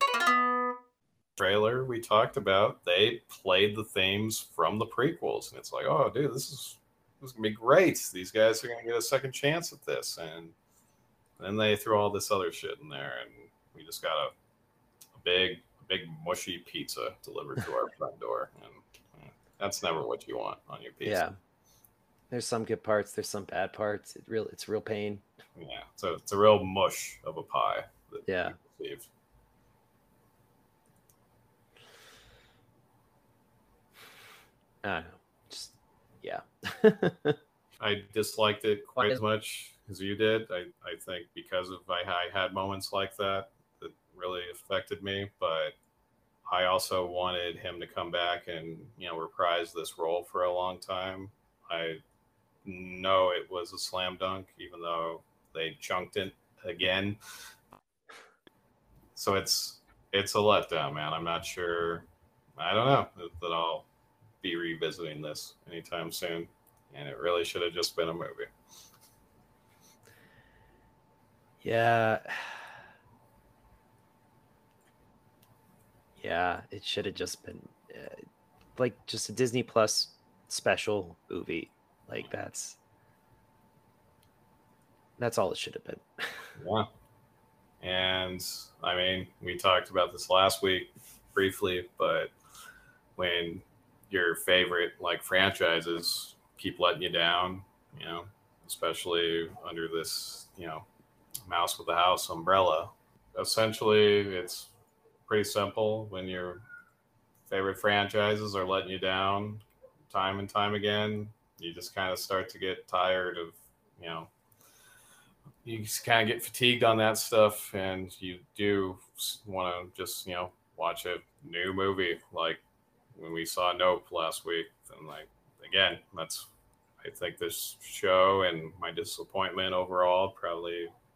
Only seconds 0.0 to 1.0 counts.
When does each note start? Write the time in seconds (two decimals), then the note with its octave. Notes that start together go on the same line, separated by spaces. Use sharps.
0.01 C#5
0.07 B4
0.14 A#3
0.20 F4
0.27 B3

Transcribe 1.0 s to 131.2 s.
trailer we talked about, they played the themes from the prequels, and it's like, oh, dude, this is this is gonna be great. These guys are gonna get a second chance at this, and then they threw all this other shit in there, and we just got a, a big, big mushy pizza delivered to our front door, and that's never what you want on your pizza. Yeah. There's some good parts. There's some bad parts. It real, it's real pain. Yeah, so it's a real mush of a pie. yeah. I don't know. Just yeah. I disliked it quite as much as you did. I, I think because of I, I had moments like that that really affected me, but I also wanted him to come back and you know reprise this role for a long time. I know it was a slam dunk, even though they chunked it again. So it's it's a letdown, man. I'm not sure. I don't know that I'll be revisiting this anytime soon, and it really should have just been a movie. Yeah. Yeah, it should have just been uh, like just a Disney Plus special movie. Like that's that's all it should have been. yeah. And I mean, we talked about this last week briefly, but when your favorite like franchises keep letting you down, you know, especially under this, you know, mouse with the house umbrella. Essentially, it's pretty simple when your favorite franchises are letting you down time and time again, you just kind of start to get tired of, you know, you just kind of get fatigued on that stuff, and you do want to just, you know, watch a new movie like when we saw Nope last week. And like again, that's I think this show and my disappointment overall probably